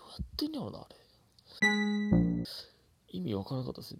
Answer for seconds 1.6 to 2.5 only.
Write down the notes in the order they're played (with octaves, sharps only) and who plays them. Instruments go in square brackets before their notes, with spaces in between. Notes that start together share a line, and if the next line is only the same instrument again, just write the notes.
[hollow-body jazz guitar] G#3 G#4 G#5 [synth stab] B6
[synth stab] A#1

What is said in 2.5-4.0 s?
意味わからなかったですね。